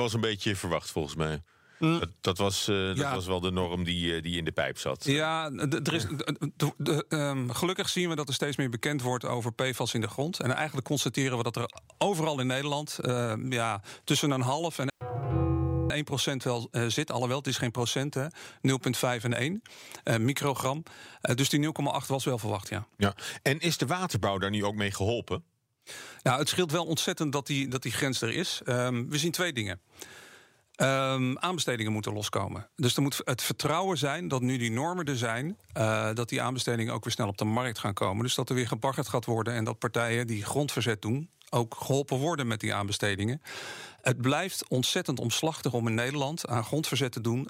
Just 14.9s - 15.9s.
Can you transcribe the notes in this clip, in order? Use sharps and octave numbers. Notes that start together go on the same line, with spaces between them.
B2
A#2
C#3
C3
E2